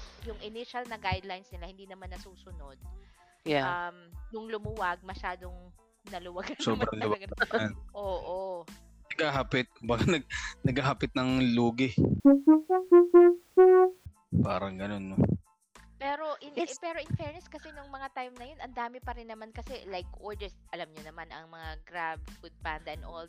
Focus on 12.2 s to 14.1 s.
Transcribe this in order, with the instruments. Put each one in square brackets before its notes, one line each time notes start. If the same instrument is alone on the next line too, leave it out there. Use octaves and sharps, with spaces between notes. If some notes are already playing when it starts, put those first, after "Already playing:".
[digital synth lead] C#4
D#4
F#4
F4
F4
F#4